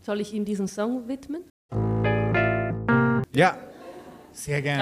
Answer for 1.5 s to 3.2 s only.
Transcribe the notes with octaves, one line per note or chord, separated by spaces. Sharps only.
A1
G#4 D5 G#5
F4 D5 E5
C3 A#3